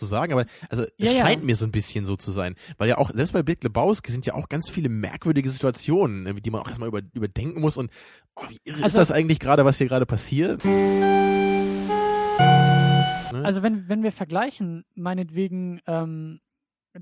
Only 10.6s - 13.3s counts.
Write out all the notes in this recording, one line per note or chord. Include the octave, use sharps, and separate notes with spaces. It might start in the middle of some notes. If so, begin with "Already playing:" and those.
G3 D4 G4
G5
G#4
C#3 F3 A#4 F#5